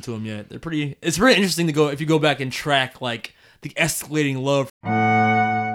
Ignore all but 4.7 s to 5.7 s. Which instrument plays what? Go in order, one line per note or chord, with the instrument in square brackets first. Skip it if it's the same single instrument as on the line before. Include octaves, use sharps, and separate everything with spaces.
[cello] A2 F#5